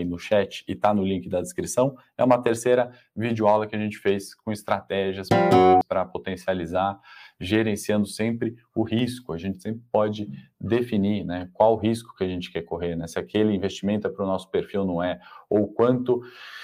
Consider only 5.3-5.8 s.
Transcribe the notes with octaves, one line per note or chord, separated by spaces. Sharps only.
F3 G3
F#2 F#3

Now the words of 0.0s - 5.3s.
no chat e está no link da descrição. É uma terceira videoaula que a gente fez com estratégias